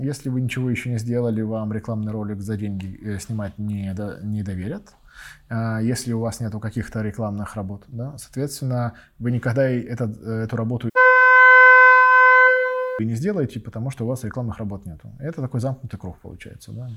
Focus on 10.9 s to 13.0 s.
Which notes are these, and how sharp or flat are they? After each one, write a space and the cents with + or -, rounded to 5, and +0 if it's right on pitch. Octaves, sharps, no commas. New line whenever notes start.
C5 -45